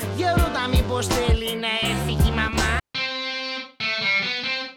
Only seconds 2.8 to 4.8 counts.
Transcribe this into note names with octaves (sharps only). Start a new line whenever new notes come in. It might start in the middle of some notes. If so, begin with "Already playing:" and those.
C4
A3
G3
B3
C4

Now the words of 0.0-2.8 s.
Για ρώτα μήπως θέλει να έρθει και η μαμά.